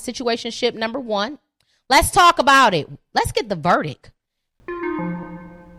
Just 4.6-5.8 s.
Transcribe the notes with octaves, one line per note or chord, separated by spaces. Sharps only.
F4
D#4
F3